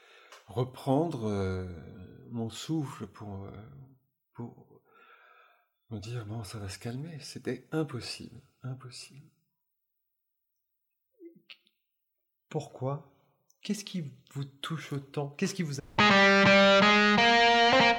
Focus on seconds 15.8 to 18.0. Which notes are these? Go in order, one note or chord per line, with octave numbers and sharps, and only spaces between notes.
G#3
G3
G3
G#3
A#3
C4
A#3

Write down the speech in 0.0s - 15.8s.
reprendre euh, mon souffle pour, euh, pour me dire bon, ça va se calmer. C'était impossible, impossible. Pourquoi? Qu'est-ce qui vous touche autant? Qu'est-ce qui vous